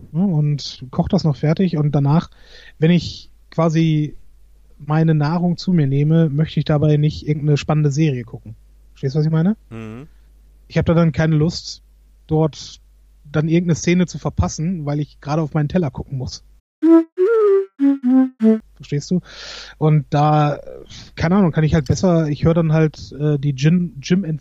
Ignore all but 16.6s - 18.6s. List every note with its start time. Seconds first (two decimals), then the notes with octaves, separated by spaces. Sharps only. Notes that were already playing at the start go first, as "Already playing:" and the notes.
16.82 D#4
16.86 E4
17.18 F#4
17.27 A#4
17.34 A4
17.41 G#4
17.48 G4
17.80 C#4
18.03 B3
18.10 C4
18.41 A3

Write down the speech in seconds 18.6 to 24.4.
Verstehst du? Und da, keine Ahnung, kann ich halt besser, ich höre dann halt äh, die Jim, Jim and